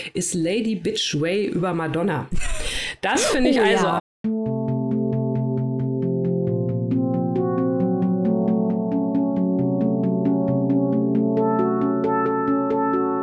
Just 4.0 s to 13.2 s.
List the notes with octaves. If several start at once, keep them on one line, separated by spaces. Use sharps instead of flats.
A3
C3
C3
A3
C3
C3
C3
C3
F3
F3
A#2
A#2
C4
F3
F#4
C4
F#3
F#3
A3
A3
A3
C#4
C#4
F#3
C3
A3
F#3
C#4
C3
C#4
A3
A3
A4
F#4
C#4
A4
A4
C#4
A4
F#4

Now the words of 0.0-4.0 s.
ist Lady Bitch Way über Madonna. Das finde ich oh, also ja.